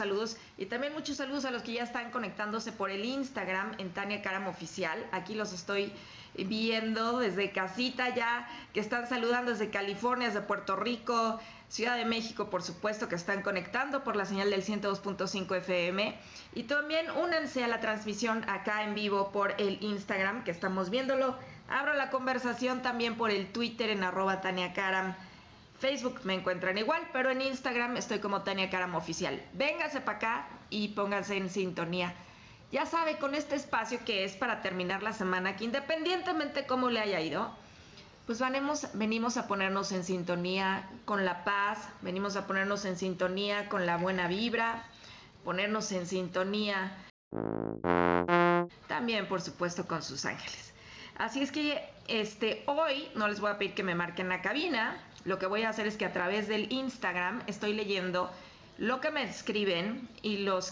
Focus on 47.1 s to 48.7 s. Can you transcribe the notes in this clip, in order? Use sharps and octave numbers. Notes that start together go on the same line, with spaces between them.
A1
F2
F3